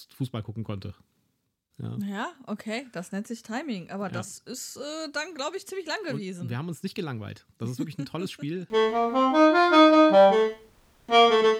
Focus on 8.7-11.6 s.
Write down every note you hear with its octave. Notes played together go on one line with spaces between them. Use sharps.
A3
A#3
C4
D#4
F4
D#4
D#4
G3
A3
A#3
A3
A3